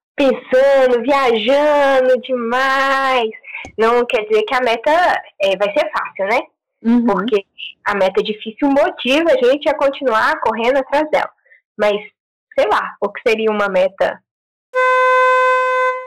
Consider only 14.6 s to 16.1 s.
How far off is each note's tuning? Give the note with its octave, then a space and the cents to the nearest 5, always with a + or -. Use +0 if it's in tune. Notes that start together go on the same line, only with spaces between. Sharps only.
C5 -40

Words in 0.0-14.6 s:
pensando, viajando demais, não quer dizer que a meta é, vai ser fácil, né? Uhum. Porque a meta difícil motiva a gente a continuar correndo atrás dela. Mas, sei lá, o que seria uma meta